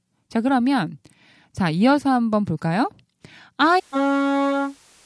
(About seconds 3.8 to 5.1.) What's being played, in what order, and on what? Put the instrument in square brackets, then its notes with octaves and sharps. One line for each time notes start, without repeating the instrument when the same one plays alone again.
[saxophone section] C#4